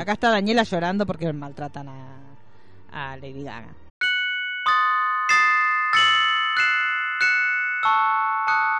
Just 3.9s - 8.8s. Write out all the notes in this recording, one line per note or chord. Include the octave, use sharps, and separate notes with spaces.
F#6 C#7 F#7
C6 D#6 A6
D#6 A6 C7 E7
E6 A6 C#7 F#7
F#6 C7 E7
F#6 C#7 E7
A5 C#6 E6
A5 D#6 F#6 C#7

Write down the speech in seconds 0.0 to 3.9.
Acá está Daniela llorando porque maltratan a, a Lady Gaga.